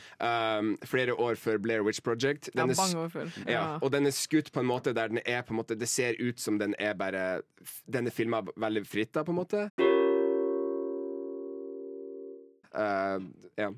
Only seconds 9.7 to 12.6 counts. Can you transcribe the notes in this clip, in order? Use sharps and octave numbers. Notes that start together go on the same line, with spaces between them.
C#4 F4 G4 A#4 C#5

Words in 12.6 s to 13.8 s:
Uh, ja.